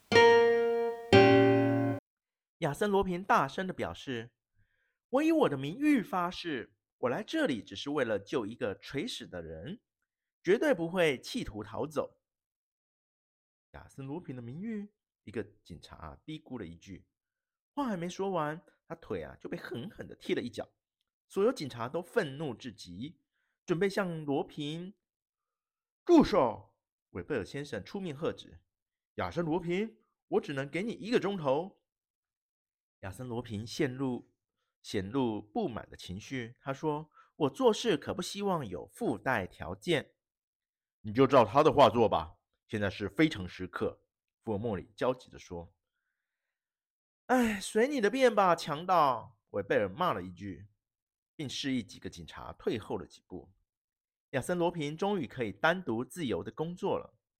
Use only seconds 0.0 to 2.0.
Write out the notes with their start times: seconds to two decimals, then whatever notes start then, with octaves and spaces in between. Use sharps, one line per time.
0.12 A#3 A#4
1.13 A#2 C#4 G4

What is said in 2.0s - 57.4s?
亚森·罗平大声的表示：“我以我的名誉发誓，我来这里只是为了救一个垂死的人。”绝对不会企图逃走。亚森·罗平的名誉，一个警察啊嘀咕了一句，话还没说完，他腿啊就被狠狠的踢了一脚。所有警察都愤怒至极，准备向罗平住手。韦贝尔先生出面喝止：“亚森·罗平，我只能给你一个钟头。”亚森·罗平陷入显露不满的情绪，他说：“我做事可不希望有附带条件。”你就照他的话做吧。现在是非常时刻，福尔摩里焦急地说。“哎，随你的便吧，强盗！”韦贝尔骂了一句，并示意几个警察退后了几步。亚森·罗平终于可以单独自由的工作了。